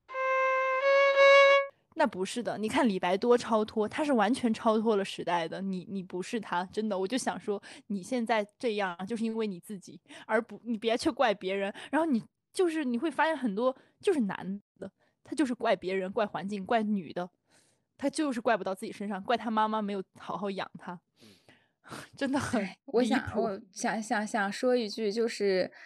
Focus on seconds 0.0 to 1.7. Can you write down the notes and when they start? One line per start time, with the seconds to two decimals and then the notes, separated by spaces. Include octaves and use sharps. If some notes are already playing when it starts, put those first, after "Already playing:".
0.14 C5
0.83 C#5
1.16 C#5